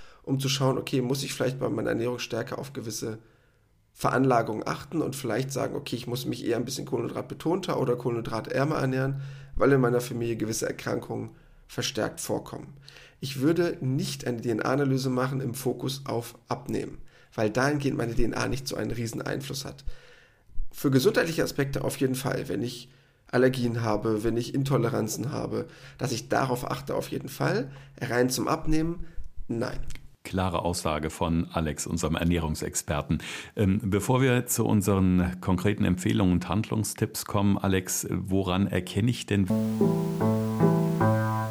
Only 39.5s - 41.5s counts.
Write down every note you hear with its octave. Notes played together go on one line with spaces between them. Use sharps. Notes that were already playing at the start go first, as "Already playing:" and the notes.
Already playing: A2 A3
E3 G3
A2 A3
E3 G3
A2